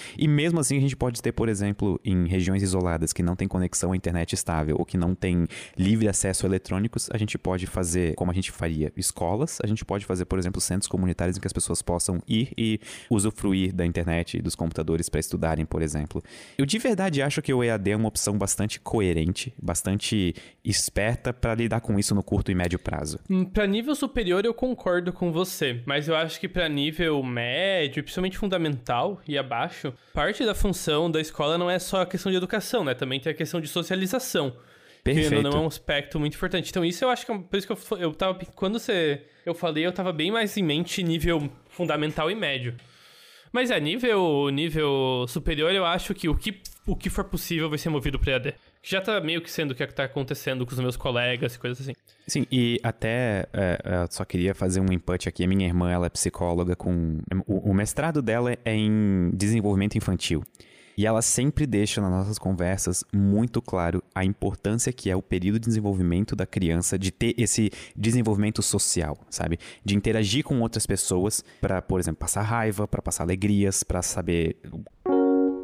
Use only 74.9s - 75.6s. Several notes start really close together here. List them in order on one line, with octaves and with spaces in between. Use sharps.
F#4 C#4 A#4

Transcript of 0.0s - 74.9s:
E mesmo assim, a gente pode ter, por exemplo, em regiões isoladas que não tem conexão à internet estável ou que não tem livre acesso a eletrônicos, a gente pode fazer, como a gente faria, escolas. A gente pode fazer, por exemplo, centros comunitários em que as pessoas possam ir e usufruir da internet e dos computadores para estudarem, por exemplo. Eu de verdade acho que o EAD é uma opção bastante coerente, bastante esperta para lidar com isso no curto e médio prazo. Hum, para nível superior, eu concordo com você você. Mas eu acho que para nível médio, principalmente fundamental e abaixo, parte da função da escola não é só a questão de educação, né? Também tem a questão de socialização. Perfeito. Que não é um aspecto muito importante. Então, isso eu acho que é por isso que eu, eu tava. Quando você, eu falei, eu tava bem mais em mente nível fundamental e médio. Mas é, nível, nível superior, eu acho que o que, o que for possível vai ser movido para EAD já tá meio que sendo o que tá acontecendo com os meus colegas e coisas assim. Sim, e até é, eu só queria fazer um input aqui. A minha irmã, ela é psicóloga com... O, o mestrado dela é em desenvolvimento infantil. E ela sempre deixa nas nossas conversas muito claro a importância que é o período de desenvolvimento da criança, de ter esse desenvolvimento social, sabe? De interagir com outras pessoas para, por exemplo, passar raiva, para passar alegrias, para saber